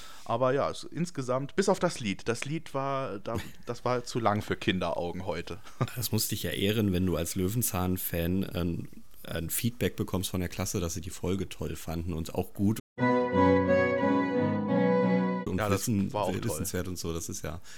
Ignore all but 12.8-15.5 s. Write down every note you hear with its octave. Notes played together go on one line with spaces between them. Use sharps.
B2 B3 B4
F#2 F#3 C#4 B4
B2 B3 C#5
G#2 F#3 C#4 B4
G#2 D#3 B3
B2 F#3 C#4 B4
B2 F#3 C#4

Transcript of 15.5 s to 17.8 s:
und Ja, wissen, war auch toll. wissenswert und so. Das ist ja,